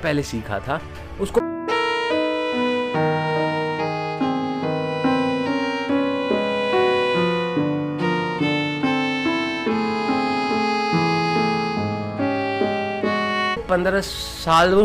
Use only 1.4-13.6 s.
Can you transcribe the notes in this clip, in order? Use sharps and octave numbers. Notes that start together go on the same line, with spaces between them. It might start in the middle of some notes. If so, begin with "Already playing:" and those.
Already playing: E4
A4 A#4
D#4 B4
B3
D#3 A#4
D#4
D#3 G#4
C4 G#4
D#3 B4
C4
C#4 A#4
C#4 B4
G#3
F#4
F3
D3
F3 A#4
D3 A4
C4 A4
E4
A3 G#4
C4
A3
E3
A3
G#2
C#4 G4
G#3
G#3 F#4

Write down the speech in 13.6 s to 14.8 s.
पंद्रह सालों